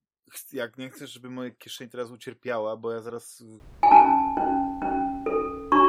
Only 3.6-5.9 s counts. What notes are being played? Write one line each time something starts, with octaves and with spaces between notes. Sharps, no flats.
G#5
C#4 A5
C#4
C#4
A4
D4 C#6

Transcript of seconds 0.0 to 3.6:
jak nie chcesz, żeby moja kieszeń teraz ucierpiała, bo ja zaraz,